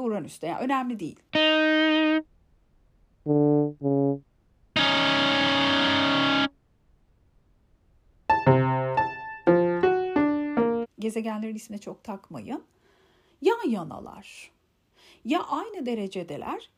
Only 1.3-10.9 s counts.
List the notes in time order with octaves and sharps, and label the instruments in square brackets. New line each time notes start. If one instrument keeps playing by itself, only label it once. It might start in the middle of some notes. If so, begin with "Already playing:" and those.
[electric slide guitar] D#4
[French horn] D3
C#3
[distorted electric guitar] C#4 D#4
[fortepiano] A5
C3
A5
F3
F#4
D4
A#3